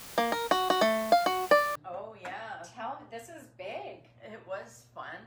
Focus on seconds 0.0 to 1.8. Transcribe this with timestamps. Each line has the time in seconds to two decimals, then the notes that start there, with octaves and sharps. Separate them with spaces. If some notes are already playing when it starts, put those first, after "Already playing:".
0.18 A#3
0.32 A#4
0.51 F#4
0.70 F#4
0.81 A3
1.12 F5
1.26 F#4
1.51 D5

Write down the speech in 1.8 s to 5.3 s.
Oh yeah, Tell me, this is big. it was fun.